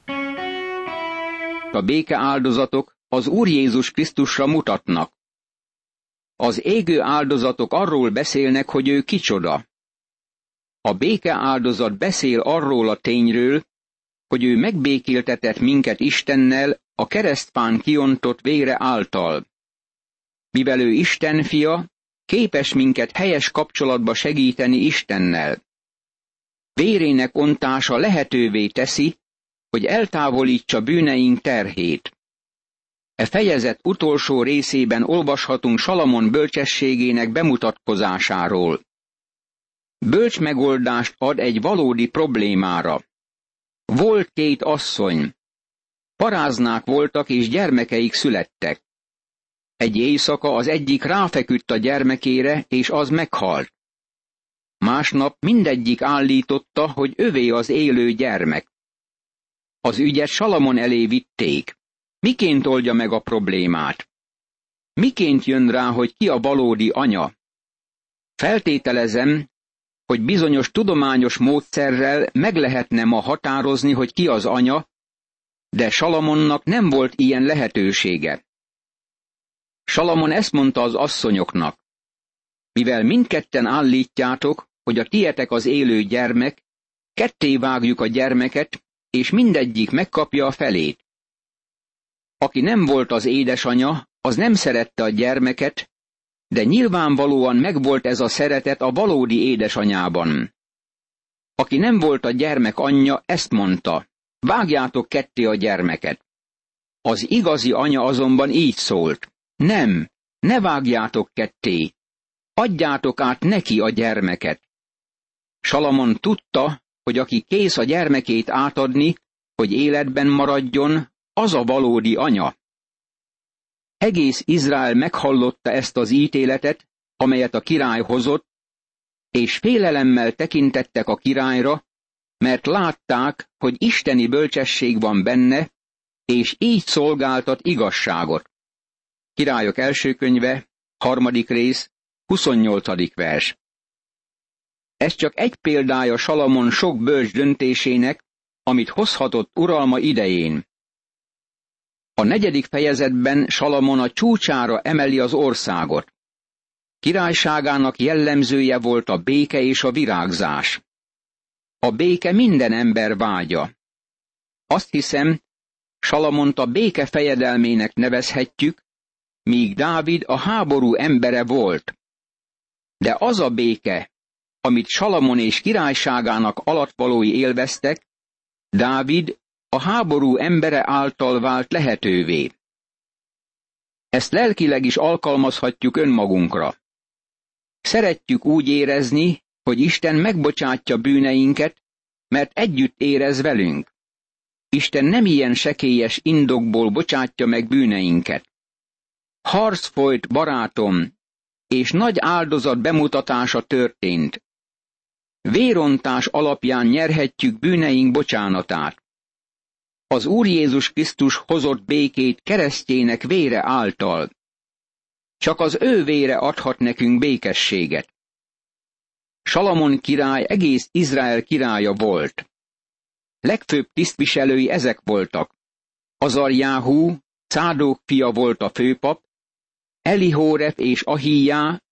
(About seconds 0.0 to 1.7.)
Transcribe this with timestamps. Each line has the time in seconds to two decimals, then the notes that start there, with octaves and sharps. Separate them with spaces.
0.09 C#4
0.38 F#4
0.88 E4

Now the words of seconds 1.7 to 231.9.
a béke áldozatok az Úr Jézus Krisztusra mutatnak. Az égő áldozatok arról beszélnek, hogy ő kicsoda. A béke áldozat beszél arról a tényről, hogy ő megbékéltetett minket Istennel a keresztpán kiontott vére által. Mivel ő Isten fia, képes minket helyes kapcsolatba segíteni Istennel. Vérének ontása lehetővé teszi, hogy eltávolítsa bűneink terhét. E fejezet utolsó részében olvashatunk Salamon bölcsességének bemutatkozásáról. Bölcs megoldást ad egy valódi problémára. Volt két asszony. Paráznák voltak és gyermekeik születtek. Egy éjszaka az egyik ráfeküdt a gyermekére, és az meghalt. Másnap mindegyik állította, hogy övé az élő gyermek. Az ügyet Salamon elé vitték. Miként oldja meg a problémát? Miként jön rá, hogy ki a valódi anya? Feltételezem, hogy bizonyos tudományos módszerrel meg lehetne ma határozni, hogy ki az anya, de Salamonnak nem volt ilyen lehetősége. Salamon ezt mondta az asszonyoknak. Mivel mindketten állítjátok, hogy a tietek az élő gyermek, ketté vágjuk a gyermeket, és mindegyik megkapja a felét. Aki nem volt az édesanya, az nem szerette a gyermeket, de nyilvánvalóan megvolt ez a szeretet a valódi édesanyában. Aki nem volt a gyermek anyja, ezt mondta, vágjátok ketté a gyermeket. Az igazi anya azonban így szólt, nem, ne vágjátok ketté, adjátok át neki a gyermeket. Salamon tudta, hogy aki kész a gyermekét átadni, hogy életben maradjon, az a valódi anya. Egész Izrael meghallotta ezt az ítéletet, amelyet a király hozott, és félelemmel tekintettek a királyra, mert látták, hogy isteni bölcsesség van benne, és így szolgáltat igazságot. Királyok első könyve, harmadik rész, 28. vers. Ez csak egy példája Salamon sok bölcs döntésének, amit hozhatott uralma idején. A negyedik fejezetben Salamon a csúcsára emeli az országot. Királyságának jellemzője volt a béke és a virágzás. A béke minden ember vágya. Azt hiszem, Salamont a béke fejedelmének nevezhetjük, míg Dávid a háború embere volt. De az a béke, amit Salamon és királyságának alattvalói élveztek, Dávid a háború embere által vált lehetővé. Ezt lelkileg is alkalmazhatjuk önmagunkra. Szeretjük úgy érezni, hogy Isten megbocsátja bűneinket, mert együtt érez velünk. Isten nem ilyen sekélyes indokból bocsátja meg bűneinket. Harc folyt, barátom, és nagy áldozat bemutatása történt. Vérontás alapján nyerhetjük bűneink bocsánatát. Az Úr Jézus Krisztus hozott békét keresztjének vére által. Csak az ő vére adhat nekünk békességet. Salamon király egész Izrael királya volt. Legfőbb tisztviselői ezek voltak. Azarjáhú, Cádók fia volt a főpap, Elihóref és Ahijá,